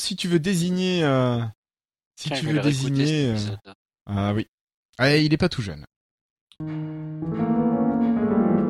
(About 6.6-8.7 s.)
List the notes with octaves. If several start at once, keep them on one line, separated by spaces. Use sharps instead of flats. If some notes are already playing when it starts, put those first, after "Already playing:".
Already playing: D#3
E3
A3
A#3
B3
C#4
A#3
A#3
G#3
A3
G3
F3
E3